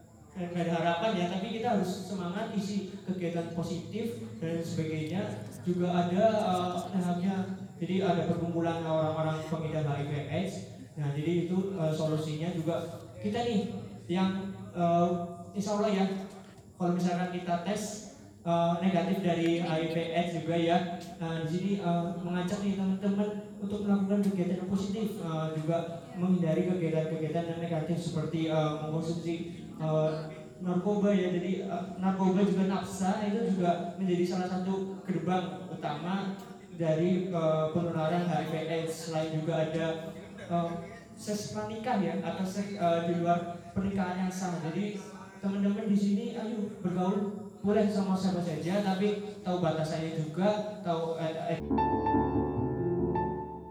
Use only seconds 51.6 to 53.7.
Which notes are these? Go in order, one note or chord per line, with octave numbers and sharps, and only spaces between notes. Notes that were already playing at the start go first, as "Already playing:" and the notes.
Already playing: D2
D2
A5
D2
A5
D2
D2
C3
F3
D2
A5